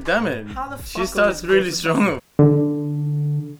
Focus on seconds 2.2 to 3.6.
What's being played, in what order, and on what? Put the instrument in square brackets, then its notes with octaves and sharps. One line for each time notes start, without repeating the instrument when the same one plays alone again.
[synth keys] D3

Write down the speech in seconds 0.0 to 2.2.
Damn it. How the fuck she starts really strong.